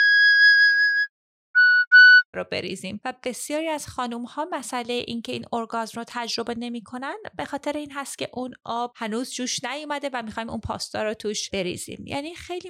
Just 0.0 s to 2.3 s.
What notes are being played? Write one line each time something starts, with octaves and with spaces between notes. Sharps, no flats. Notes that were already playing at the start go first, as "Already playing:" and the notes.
Already playing: G#6
F#6
F#6